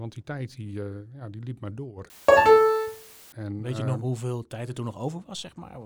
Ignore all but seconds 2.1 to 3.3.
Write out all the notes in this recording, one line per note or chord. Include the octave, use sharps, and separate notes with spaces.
C#5
A5
A4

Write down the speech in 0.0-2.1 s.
Want die tijd die, uh, ja, die liep maar door.